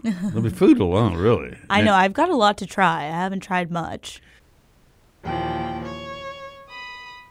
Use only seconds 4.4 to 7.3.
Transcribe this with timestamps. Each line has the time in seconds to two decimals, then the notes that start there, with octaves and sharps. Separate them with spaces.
5.23 D#2 A#2 E3 F3 G5
5.85 C#5
6.67 B5 D#6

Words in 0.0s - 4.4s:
the food alone, really. I know I've got a lot to try. I haven't tried much.